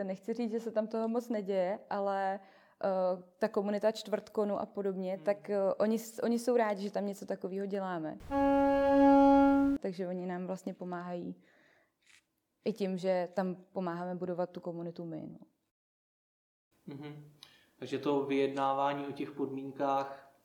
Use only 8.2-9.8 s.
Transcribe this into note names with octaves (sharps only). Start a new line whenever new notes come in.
C#4